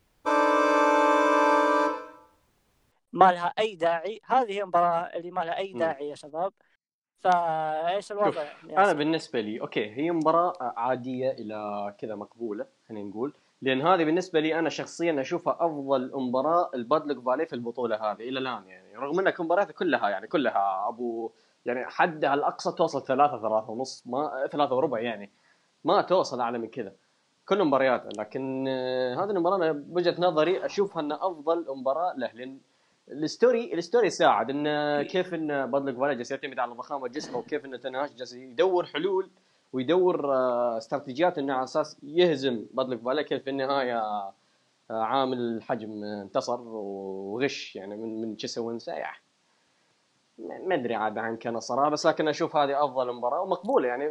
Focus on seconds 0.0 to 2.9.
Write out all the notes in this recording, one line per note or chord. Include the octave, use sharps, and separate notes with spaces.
D4 D#4 A4 B4 C5 D6